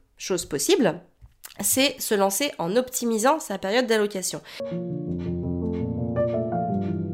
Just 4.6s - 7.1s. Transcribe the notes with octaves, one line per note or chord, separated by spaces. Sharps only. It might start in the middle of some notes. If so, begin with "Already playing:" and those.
Already playing: A#3 C#5
F3
D3
F2
F2
F2
A3
A#2
A#2
A#2 D5
A3 E5
F3 F5
G2
E3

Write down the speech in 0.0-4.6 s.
chose possible, c'est se lancer en optimisant sa période d'allocation.